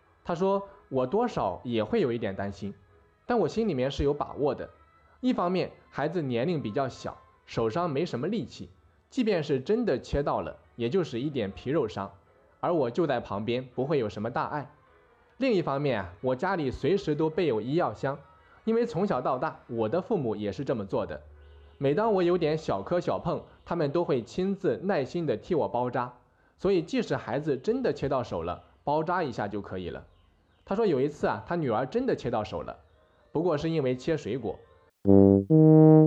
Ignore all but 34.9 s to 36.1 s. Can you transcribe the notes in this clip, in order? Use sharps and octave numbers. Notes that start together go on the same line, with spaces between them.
G2
D#3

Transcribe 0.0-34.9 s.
：“她说我多少也会有一点担心，但我心里面是有把握的。一方面，孩子年龄比较小，手上没什么力气，即便是真的切到了，也就是一点皮肉伤，而我就在旁边，不会有什么大碍。另一方面啊，我家里随时都备有医药箱，因为从小到大，我的父母也是这么做的。每当我有点小磕小碰，他们都会亲自耐心的替我包扎。”所以，即使孩子真的切到手了，包扎一下就可以了。他说有一次啊，他女儿真的切到手了，不过是因为切水果。